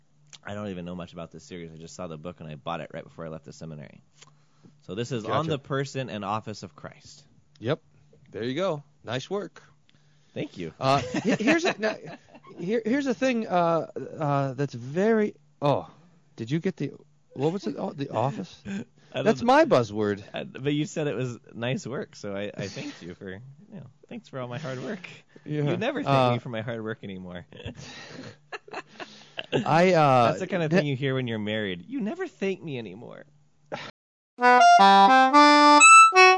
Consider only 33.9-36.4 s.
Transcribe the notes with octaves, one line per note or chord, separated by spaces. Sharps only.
B3
F5
G3
C4
D4
E6
F#4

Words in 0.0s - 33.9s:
I don't even know much about this series. I just saw the book and I bought it right before I left the seminary. So this is on the person and office of Christ. Yep. There you go. Nice work. Thank you. Uh, here's a now, here, here's a thing uh, uh, that's very. Oh, did you get the what was it? Oh, the Office. That's my buzzword. Uh, but you said it was nice work, so I, I thanked you for you know thanks for all my hard work. Yeah. You never thank Uh, me for my hard work anymore. I. Uh, That's the kind of thing you hear when you're married. You never thank me anymore.